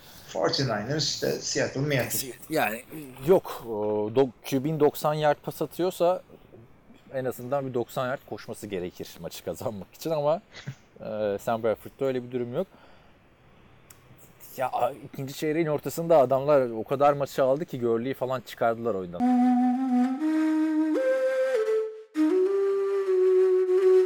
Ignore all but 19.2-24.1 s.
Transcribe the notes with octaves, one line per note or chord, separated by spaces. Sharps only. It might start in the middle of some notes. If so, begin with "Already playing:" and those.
Already playing: B3
C4
B3
C4
D#4
C5
A4
A4
D#4
F#4
G4
F#4
F#4
G4
F#4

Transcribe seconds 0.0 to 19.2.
49ers işte Seattle, Seattle. Yani yok. QB'in 90 yard pas atıyorsa en azından bir 90 yard koşması gerekir maçı kazanmak için ama e, Sam Bradford'da öyle bir durum yok. Ya ikinci çeyreğin ortasında adamlar o kadar maçı aldı ki Gurley'i falan çıkardılar oyundan.